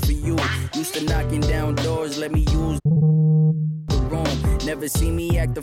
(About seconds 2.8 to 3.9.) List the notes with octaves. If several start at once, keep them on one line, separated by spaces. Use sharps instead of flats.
D3
E3
D3
D#3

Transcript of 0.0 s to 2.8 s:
for you. Used to knocking down doors, let me use